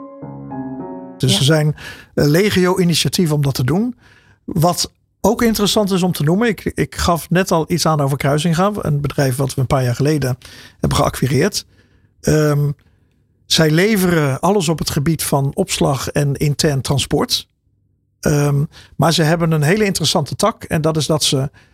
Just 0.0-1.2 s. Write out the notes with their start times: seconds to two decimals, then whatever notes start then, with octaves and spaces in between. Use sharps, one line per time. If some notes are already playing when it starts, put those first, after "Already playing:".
Already playing: C#4 C6
0.22 C#2
0.50 C3 G#5
0.80 F#3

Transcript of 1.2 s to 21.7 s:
Dus ja. er zijn legio initiatieven om dat te doen. Wat ook interessant is om te noemen. Ik, ik gaf net al iets aan over Kruisinga. Een bedrijf wat we een paar jaar geleden hebben geacquireerd. Um, zij leveren alles op het gebied van opslag en intern transport. Um, maar ze hebben een hele interessante tak. En dat is dat ze